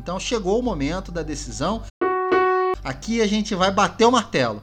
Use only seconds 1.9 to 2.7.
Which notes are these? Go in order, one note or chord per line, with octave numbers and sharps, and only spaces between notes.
F#4
F#4